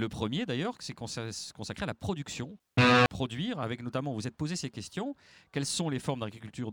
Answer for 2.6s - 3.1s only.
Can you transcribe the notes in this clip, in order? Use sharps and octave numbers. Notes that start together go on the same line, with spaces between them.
B2